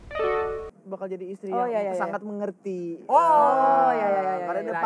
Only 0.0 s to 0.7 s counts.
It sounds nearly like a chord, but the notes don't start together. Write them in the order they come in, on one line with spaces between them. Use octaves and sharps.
D5 D#5 A4 F#4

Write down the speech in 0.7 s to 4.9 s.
bakal jadi istri Oh, yang iya, iya, iya. sangat mengerti. oh ya ya ya ya, Karena ya. dia Belajar.